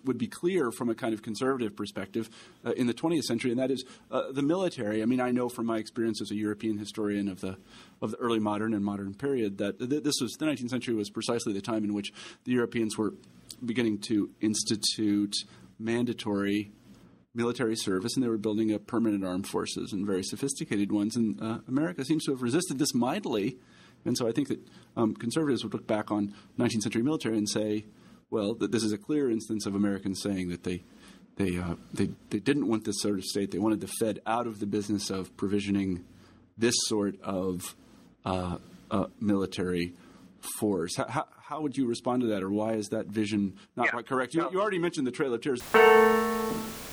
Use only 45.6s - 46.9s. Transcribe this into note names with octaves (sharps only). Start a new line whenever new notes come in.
A3 A4 A#4 F#5 A#5